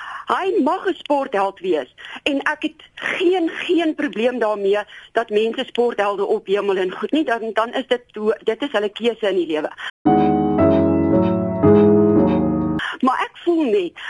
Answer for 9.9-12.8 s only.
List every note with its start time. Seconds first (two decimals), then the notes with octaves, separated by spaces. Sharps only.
10.05 E2 D#3 G#3 F#5
10.58 F#2 E3 G#3 E5
11.11 A2 F#3
11.63 G#2 E3 G#3 G#4
12.15 D#2 D#3 F#3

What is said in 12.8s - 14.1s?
Maar ek voel net,